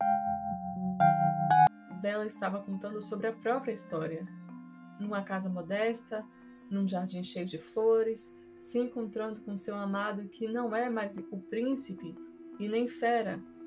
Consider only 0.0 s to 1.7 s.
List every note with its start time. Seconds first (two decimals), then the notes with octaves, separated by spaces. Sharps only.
0.01 G#3 F5 G5
0.26 E2
0.51 F#3
0.76 F#3
1.00 D#3 F5 G5
1.25 D#3
1.50 D#3 F#5 G#5